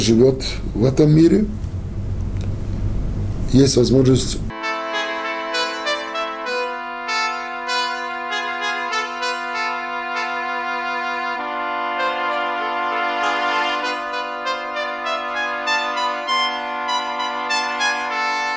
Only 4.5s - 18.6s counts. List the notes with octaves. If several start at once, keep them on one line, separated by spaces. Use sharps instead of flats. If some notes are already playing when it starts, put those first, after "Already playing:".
Already playing: A3 C4 E4
A4
G#4
A4
B4
D5
E5
B3 F4 B4
A4
B4
G#4
G#4
B3 F4 A4
B4
A4
A4
B3 D4 F4
C5
D5
A4
A4
G#4
A4
B3 D4 F4 B4
B4
C5
D5
E5
G#5
A5
B5
B3 D4 F4 C6
B5
B5
A5
G#5
A4